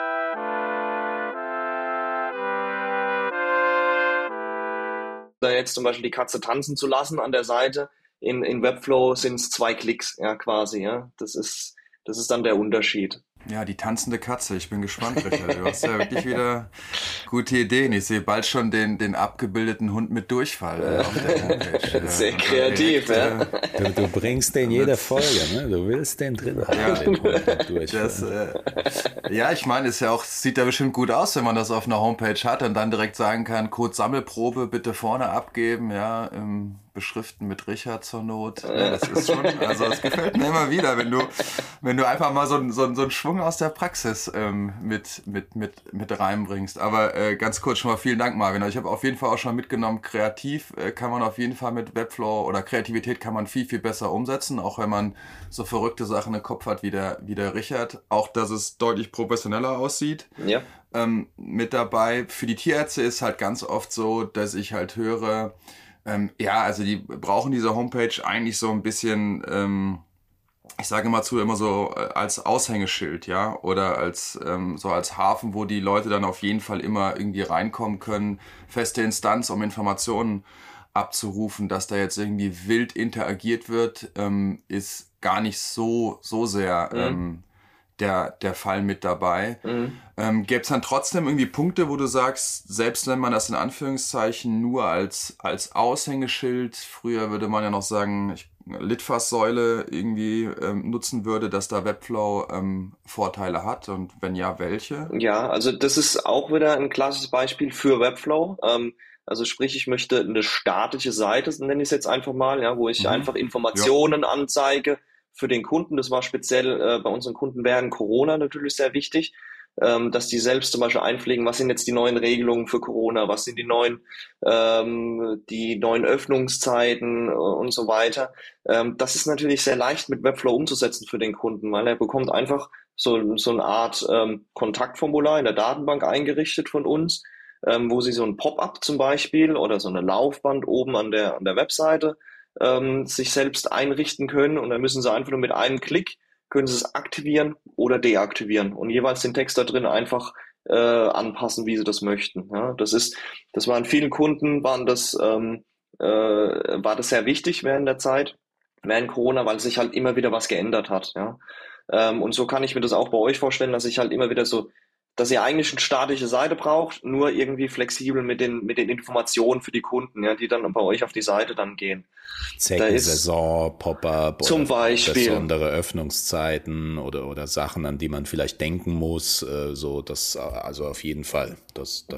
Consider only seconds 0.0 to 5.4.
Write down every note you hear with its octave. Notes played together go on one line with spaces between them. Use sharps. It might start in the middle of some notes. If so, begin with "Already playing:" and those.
Already playing: E4 B4 E5 G5
A3 D4 F4 B4
C4 F4 A4 E5 G5
G3 C4 G4 B4
D4 F4 C5
A3 E4 G4 B4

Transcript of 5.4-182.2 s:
da jetzt zum Beispiel die Katze tanzen zu lassen an der Seite. In, in Webflow sind es zwei Klicks, ja, quasi, ja. Das ist, das ist dann der Unterschied. Ja, die tanzende Katze. Ich bin gespannt, Richard. Du hast ja wirklich wieder gute Ideen. Ich sehe bald schon den, den abgebildeten Hund mit Durchfall äh, auf der Homepage. Sehr kreativ, ja. Du, du, bringst den jeder Folge, ne? Du willst den drin haben, ja, den Hund mit Durchfall. Das, äh, ja, ich meine, ist ja auch, sieht ja bestimmt gut aus, wenn man das auf einer Homepage hat und dann direkt sagen kann, Code Sammelprobe bitte vorne abgeben, ja, im beschriften mit Richard zur Not. Ja, das ist schon, also es gefällt mir immer wieder, wenn du, wenn du einfach mal so, so, so einen Schwung aus der Praxis ähm, mit, mit, mit, mit reinbringst. Aber äh, ganz kurz schon mal vielen Dank, Marvin. Ich habe auf jeden Fall auch schon mitgenommen, kreativ äh, kann man auf jeden Fall mit Webflow oder Kreativität kann man viel, viel besser umsetzen, auch wenn man so verrückte Sachen im Kopf hat wie der, wie der Richard. Auch, dass es deutlich professioneller aussieht. Ja. Ähm, mit dabei. Für die Tierärzte ist halt ganz oft so, dass ich halt höre, ähm, ja, also die brauchen diese Homepage eigentlich so ein bisschen, ähm, ich sage immer zu, immer so äh, als Aushängeschild, ja, oder als ähm, so als Hafen, wo die Leute dann auf jeden Fall immer irgendwie reinkommen können, feste Instanz, um Informationen abzurufen, dass da jetzt irgendwie wild interagiert wird, ähm, ist gar nicht so so sehr mhm. ähm, der, der Fall mit dabei. Mhm. Ähm, Gäbe es dann trotzdem irgendwie Punkte, wo du sagst, selbst wenn man das in Anführungszeichen nur als, als Aushängeschild, früher würde man ja noch sagen, ich, Litfaßsäule irgendwie ähm, nutzen würde, dass da Webflow ähm, Vorteile hat und wenn ja, welche? Ja, also das ist auch wieder ein klassisches Beispiel für Webflow. Ähm, also sprich, ich möchte eine statische Seite, nenne ich es jetzt einfach mal, ja, wo ich mhm. einfach Informationen ja. anzeige, für den Kunden. Das war speziell äh, bei unseren Kunden während Corona natürlich sehr wichtig, ähm, dass die selbst zum Beispiel einpflegen, was sind jetzt die neuen Regelungen für Corona, was sind die neuen, ähm, die neuen Öffnungszeiten äh, und so weiter. Ähm, das ist natürlich sehr leicht mit Webflow umzusetzen für den Kunden, weil er bekommt einfach so, so eine Art ähm, Kontaktformular in der Datenbank eingerichtet von uns, ähm, wo sie so ein Pop-up zum Beispiel oder so eine Laufband oben an der, an der Webseite ähm, sich selbst einrichten können und dann müssen sie einfach nur mit einem Klick können sie es aktivieren oder deaktivieren und jeweils den Text da drin einfach äh, anpassen, wie sie das möchten. Ja, das ist, das war in vielen Kunden waren das ähm, äh, war das sehr wichtig während der Zeit während Corona, weil sich halt immer wieder was geändert hat. Ja, ähm, und so kann ich mir das auch bei euch vorstellen, dass ich halt immer wieder so dass ihr eigentlich eine statische Seite braucht, nur irgendwie flexibel mit den, mit den Informationen für die Kunden, ja, die dann bei euch auf die Seite dann gehen. Zeckensaison, Pop-up, zum Beispiel besondere Öffnungszeiten oder, oder Sachen, an die man vielleicht denken muss, äh, so das, also auf jeden Fall. Das, das